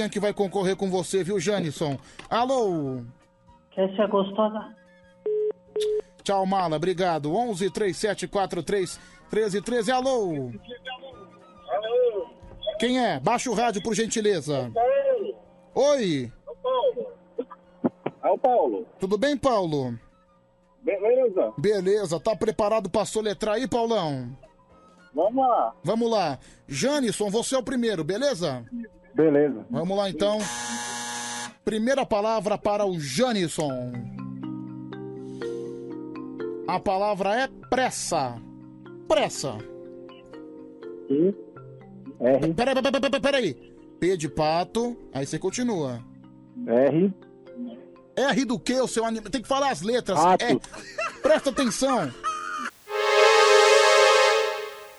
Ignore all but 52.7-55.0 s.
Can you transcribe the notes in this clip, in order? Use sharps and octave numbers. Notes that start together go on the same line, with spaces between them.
G#4 A4 C5 C#5 D#5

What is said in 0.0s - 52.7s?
é que vai concorrer com você, viu, Janisson? Alô? Quer ser gostosa? Tchau, mala, obrigado. 11 3743 1313, alô? Alô? Quem é? Baixa o rádio, por gentileza. Oi, É o Paulo. tudo bem, Paulo? Beleza? Beleza, tá preparado pra soletrar aí, Paulão? Vamos lá. Vamos lá. Janisson, você é o primeiro, beleza? Beleza. Vamos lá então. Primeira palavra para o Janisson. A palavra é pressa. Pressa. R. Peraí, peraí, peraí, peraí. P de pato. Aí você continua. R. R do que, o seu anime? Tem que falar as letras. Rato. É. Presta atenção.